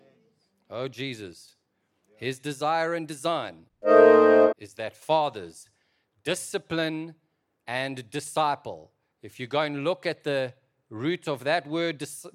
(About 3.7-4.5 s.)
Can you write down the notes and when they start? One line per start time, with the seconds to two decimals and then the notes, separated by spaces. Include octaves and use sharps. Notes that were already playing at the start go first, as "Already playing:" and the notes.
3.85 A#2 A3 D#4 A#4 C5 D#5